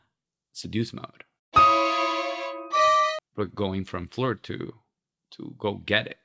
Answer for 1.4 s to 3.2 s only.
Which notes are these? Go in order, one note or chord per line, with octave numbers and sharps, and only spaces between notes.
E4 F4 C#5 D#6
D#5 D6 B6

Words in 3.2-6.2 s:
but going from flirt to to go get it.